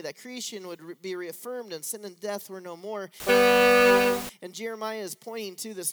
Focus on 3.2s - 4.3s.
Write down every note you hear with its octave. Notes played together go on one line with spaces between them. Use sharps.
G3 B3